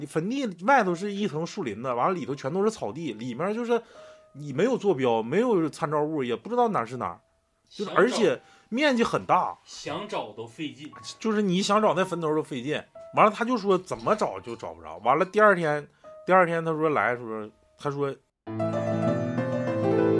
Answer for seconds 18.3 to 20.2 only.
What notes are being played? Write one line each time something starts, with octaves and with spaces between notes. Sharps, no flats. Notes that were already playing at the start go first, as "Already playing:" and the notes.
A2
E3 E5
A2 D5
E5
E3
E5
B2 D5
B2 C5
D5
A2 C5
E3 G4
A4
A2 B4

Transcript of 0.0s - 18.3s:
坟地外头是一层树林子，完了里头全都是草地，里面就是你没有坐标，没有参照物，也不知道哪是哪儿，就是而且面积很大，想找都费劲。就是你想找那坟头都费劲。完了，他就说怎么找就找不着。完了，第二天，第二天他说来的时候，他说